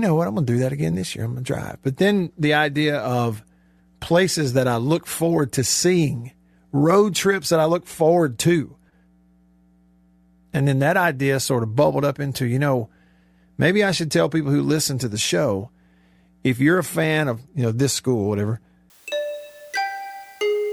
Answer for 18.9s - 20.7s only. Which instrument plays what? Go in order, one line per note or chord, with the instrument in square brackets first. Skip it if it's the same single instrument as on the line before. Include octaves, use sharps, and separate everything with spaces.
[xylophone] D5 E7
G5 G6 B6
G#4 C7